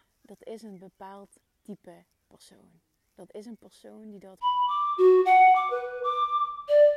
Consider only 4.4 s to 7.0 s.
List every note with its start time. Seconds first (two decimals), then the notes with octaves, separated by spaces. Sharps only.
4.42 B5
4.68 D6
4.98 F#4
5.26 F#5
5.56 D6
5.70 B4
6.03 D6
6.68 D5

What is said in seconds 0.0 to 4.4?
Dat is een bepaald type persoon. Dat is een persoon die dat